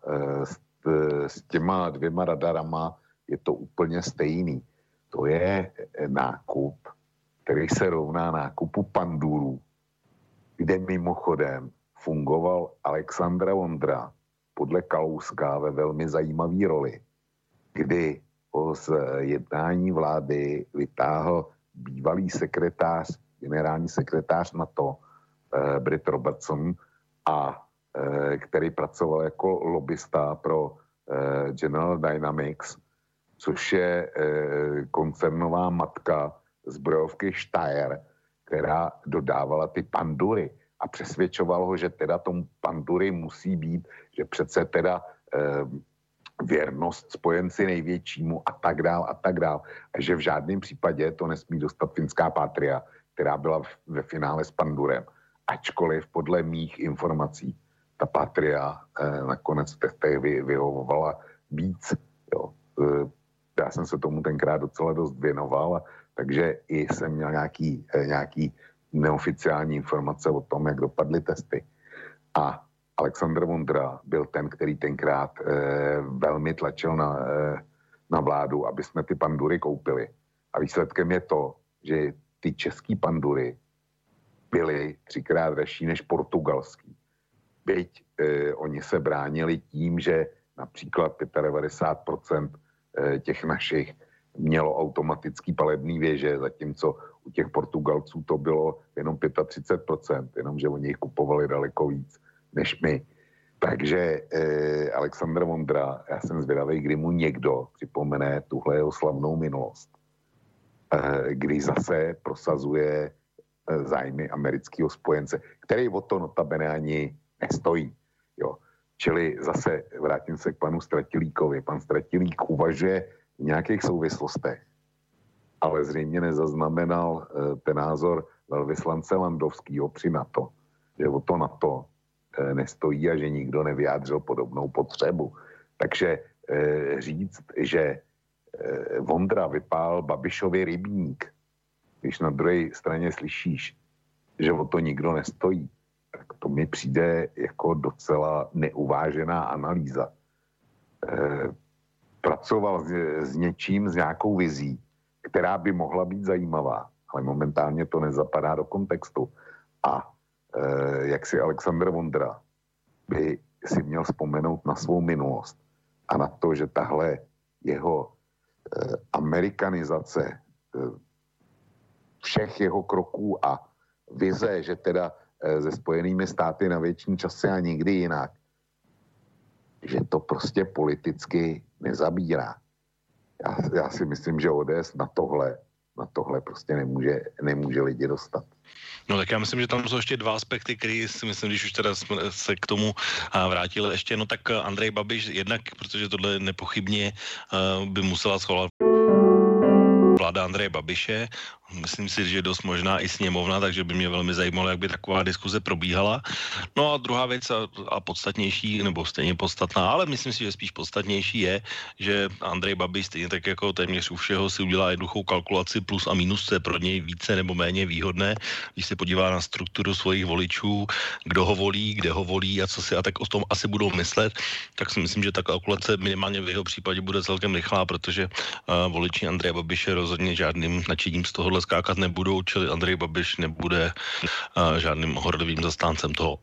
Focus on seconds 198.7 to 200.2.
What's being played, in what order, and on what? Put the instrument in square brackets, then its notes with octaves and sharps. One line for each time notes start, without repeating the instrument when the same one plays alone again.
[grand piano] A3 [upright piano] F#4
[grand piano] G3
[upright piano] F#4
[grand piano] G3 [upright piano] C4
[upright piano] F#4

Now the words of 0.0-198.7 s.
e, E, s těma dvěma radarama je to úplně stejný. To je e, nákup, který se rovná nákupu pandurů, kde mimochodem fungoval Alexandra Vondra podle Kalouska ve velmi zajímavé roli, kdy z jednání vlády vytáhl bývalý sekretář, generální sekretář NATO, Brit Robertson, a který pracoval jako lobbysta pro eh, General Dynamics, což je eh, koncernová matka zbrojovky Steyr, která dodávala ty pandury a přesvědčoval ho, že teda tomu pandury musí být, že přece teda eh, věrnost spojenci největšímu a tak dál a tak dál. A že v žádném případě to nesmí dostat finská patria, která byla ve finále s Pandurem. Ačkoliv podle mých informací ta patria eh, nakonec v testech vy, vyhovovala víc. Jo. Eh, já jsem se tomu tenkrát docela dost věnoval, takže i jsem měl nějaký, eh, nějaký neoficiální informace o tom, jak dopadly testy. A Aleksandr Vondra byl ten, který tenkrát eh, velmi tlačil na, eh, na vládu, aby jsme ty pandury koupili. A výsledkem je to, že ty český pandury byly třikrát dražší než portugalský. Byť eh, oni se bránili tím, že například 95% eh, těch našich mělo automatický palebný věže, zatímco u těch Portugalců to bylo jenom 35%, jenomže oni jich kupovali daleko víc než my. Takže eh, Aleksandr Vondra, já jsem zvědavý, kdy mu někdo připomene tuhle jeho slavnou minulost, eh, kdy zase prosazuje eh, zájmy amerického spojence, který o to notabene ani nestojí. Jo. Čili zase vrátím se k panu Stratilíkovi. Pan Stratilík uvažuje v nějakých souvislostech, ale zřejmě nezaznamenal eh, ten názor velvyslance Landovského při NATO, že o to NATO Eh, nestojí a že nikdo nevyjádřil podobnou potřebu. Takže eh, říct, že Vondra vypál Babišovi rybník, když na druhé straně slyšíš, že o to nikdo nestojí, tak to mi přijde jako docela neuvážená analýza. pracoval s, s něčím, s nějakou vizí, která by mohla být zajímavá, ale momentálně to nezapadá do kontextu. A Eh, jak si Alexander Vondra by si měl vzpomenout na svou minulost a na to, že tahle jeho eh, amerikanizace všech jeho kroků a vize, že teda se spojenými státy na větší časy a nikdy jinak, že to prostě politicky nezabírá. Já, já si myslím, že ODS na tohle, na tohle prostě nemůže, nemůže lidi dostat. No tak já myslím, že tam jsou ještě dva aspekty, které si myslím, když už teda jsme se k tomu vrátili ještě, no tak Andrej Babiš jednak, protože tohle nepochybně by musela schovat